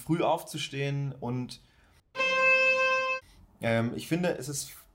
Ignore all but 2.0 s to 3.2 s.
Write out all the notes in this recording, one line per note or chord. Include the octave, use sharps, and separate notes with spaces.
C5